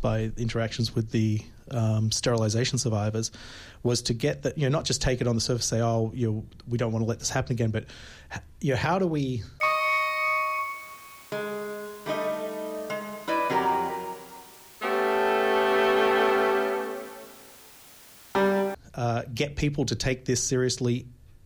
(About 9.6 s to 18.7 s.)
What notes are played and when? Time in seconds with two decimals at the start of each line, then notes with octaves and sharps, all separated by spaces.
9.61 D#5 C#6 C#7
11.32 G#3
12.06 G3 A3 D#4 D#5
12.90 G#3
13.28 E4 B4 D5 D#5
13.50 F2 F#3 G4 A#4 A#5
14.82 A3 B3 C#4 G4 A4
18.35 G3